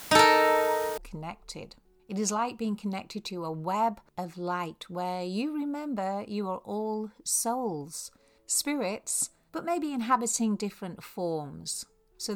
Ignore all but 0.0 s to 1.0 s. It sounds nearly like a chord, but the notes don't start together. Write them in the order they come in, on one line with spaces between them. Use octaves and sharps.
D#4 A4 A#4